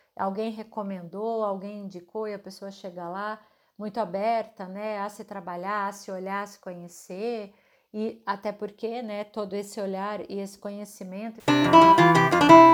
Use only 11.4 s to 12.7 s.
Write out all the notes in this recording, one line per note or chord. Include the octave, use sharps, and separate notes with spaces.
C3 D4
F2
E4
G3
E3 F4
C3 G4
F2 F4
D4
C3 E4